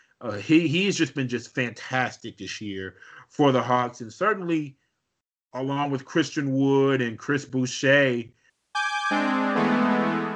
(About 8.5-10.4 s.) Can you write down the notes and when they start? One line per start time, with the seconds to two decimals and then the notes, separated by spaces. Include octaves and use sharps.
8.75 G#5 D6 G6
9.10 G#3 C4 D4
9.55 E3 G#3 A3 B3